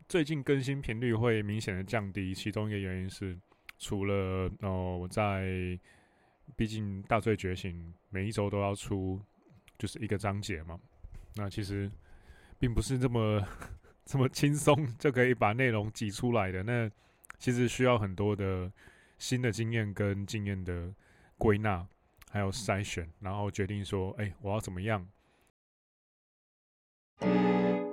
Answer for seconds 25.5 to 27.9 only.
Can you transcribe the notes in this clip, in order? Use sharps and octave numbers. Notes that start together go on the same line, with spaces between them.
B1 B3 D4 G#4